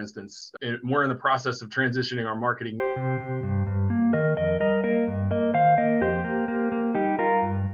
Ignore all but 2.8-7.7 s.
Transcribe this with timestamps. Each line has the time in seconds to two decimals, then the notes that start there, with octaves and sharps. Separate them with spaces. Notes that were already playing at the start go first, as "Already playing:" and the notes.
Already playing: G4 C5
2.96 C3
3.20 C3
3.43 G2
3.67 G2
3.90 A#3
4.13 D#3 A#4 D#5
4.37 F2 A#4 D#5
4.60 G3 A#4 D#5
4.84 A#3 A#4 D#5
5.07 G2
5.31 A#3 A#4 D#5
5.54 D#3 C5 F5
5.78 A#3 A#4 D#5
6.01 F2 G4 C5
6.24 A#3
6.48 A#3
6.72 A#3
6.95 G3 D#4 G4
7.18 G3 F4 A#4
7.42 G2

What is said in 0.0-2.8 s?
instance, and we're in the process of transitioning our marketing